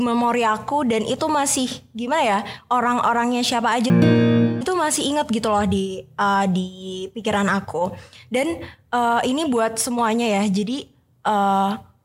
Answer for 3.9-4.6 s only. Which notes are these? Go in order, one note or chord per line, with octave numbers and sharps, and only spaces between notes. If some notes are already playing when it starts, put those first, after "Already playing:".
Already playing: A#2 F3 A#3
D#4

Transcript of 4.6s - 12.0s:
tuh masih ingat gitu loh di uh, di pikiran aku. Dan uh, ini buat semuanya ya. Jadi uh,